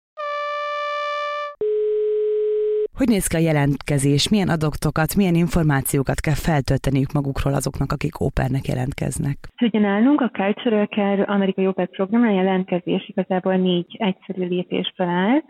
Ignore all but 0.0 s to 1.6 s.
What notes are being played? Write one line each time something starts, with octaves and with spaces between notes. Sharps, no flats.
D5